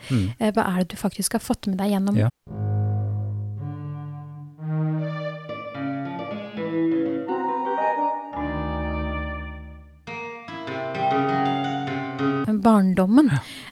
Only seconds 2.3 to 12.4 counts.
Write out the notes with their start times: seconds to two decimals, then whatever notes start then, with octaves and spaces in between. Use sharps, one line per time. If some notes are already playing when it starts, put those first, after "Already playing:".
2.47 G#1
3.58 D3
4.56 D#3
4.95 D5
5.49 D5
5.74 C#3
6.05 F3
6.19 D5
6.31 G#3
6.57 E3
6.91 C#3
7.06 C#3
7.28 C4 F#4 A#5
7.48 C4 B4
7.65 C#4 G4 B4
7.78 A#4 B4 D#5 G#5
7.96 D4
8.33 D2 D#3 D4 D5 G#5
10.07 A#3
10.48 E4
10.67 C3
10.95 G3
11.11 C#3
11.29 F#3
11.45 F5
11.64 F#5
11.87 C3
12.19 C#3